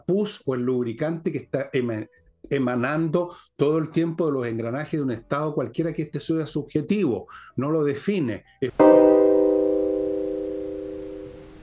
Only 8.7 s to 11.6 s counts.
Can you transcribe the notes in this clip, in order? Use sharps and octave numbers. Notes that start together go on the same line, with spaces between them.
D#4 G4 B4 C5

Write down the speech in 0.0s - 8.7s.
pus o el lubricante que está emanando todo el tiempo de los engranajes de un Estado, cualquiera que este sea subjetivo, no lo define, es